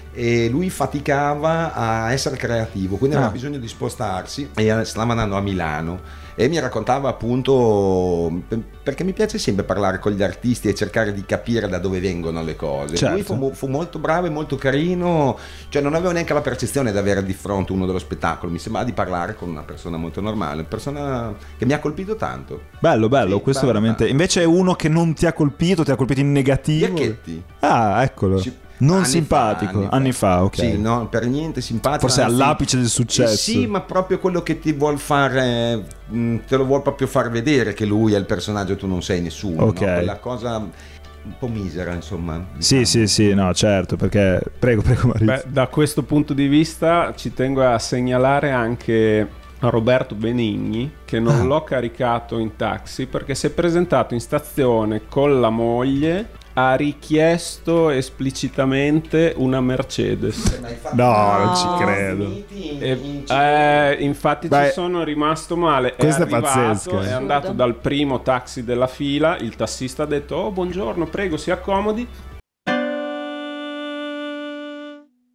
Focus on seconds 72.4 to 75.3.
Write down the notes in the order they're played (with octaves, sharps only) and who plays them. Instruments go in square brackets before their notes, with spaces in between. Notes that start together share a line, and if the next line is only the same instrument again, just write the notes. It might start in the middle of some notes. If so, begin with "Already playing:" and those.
[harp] B3 C5 D5 [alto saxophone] D4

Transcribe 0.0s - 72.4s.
e lui faticava a essere creativo, quindi Ah. aveva bisogno di spostarsi e stava andando a Milano e mi raccontava appunto per- perché mi piace sempre parlare con gli artisti e cercare di capire da dove vengono le cose. Certo. Lui fu, fu molto bravo e molto carino, cioè non avevo neanche la percezione di avere di fronte uno dello spettacolo, mi sembrava di parlare con una persona molto normale, una persona che mi ha colpito tanto. Bello, bello, Sì, questo bello, veramente. bello. Invece è uno che non ti ha colpito, ti ha colpito in negativo. Iacchetti. Ah, eccolo. Ci- non anni simpatico. fa, anni fa, ok. Sì, no, per niente simpatico. Forse anzi- all'apice del successo. Eh Sì, ma proprio quello che ti vuol fare, mh, te lo vuol proprio far vedere che lui è il personaggio e tu non sei nessuno. Ok. no? Quella cosa un po' misera, insomma. Sì, diciamo. sì, sì, no, certo, perché... Prego, prego Maurizio. Beh, da questo punto di vista ci tengo a segnalare anche a Roberto Benigni che non Ah. l'ho caricato in taxi perché si è presentato in stazione con la moglie ha richiesto esplicitamente una Mercedes. No, non ci credo. E, eh, infatti Beh, ci sono rimasto male. questa è arrivato, pazzesca. È andato dal primo taxi della fila. Il tassista ha detto: Oh, buongiorno, prego, si accomodi.